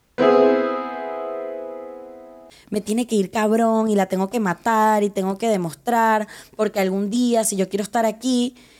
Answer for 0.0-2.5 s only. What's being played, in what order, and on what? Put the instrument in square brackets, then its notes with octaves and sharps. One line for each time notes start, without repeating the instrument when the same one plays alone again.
[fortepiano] B3 C4 E4 G#4